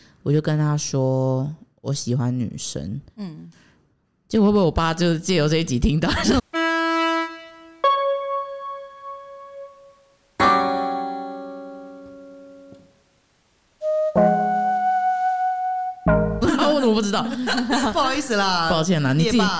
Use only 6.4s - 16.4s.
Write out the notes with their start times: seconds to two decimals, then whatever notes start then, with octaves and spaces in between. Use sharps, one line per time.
6.54 E4
7.84 C#5 C#6
10.40 F#3 G3 C#4 F#5 G5 C#6 D6
13.82 D#5
14.16 F3 G#3 F#5
16.06 A1 G#3 A#4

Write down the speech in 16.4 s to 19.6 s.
我怎么不知道？不好意思啦，抱歉啦，你自己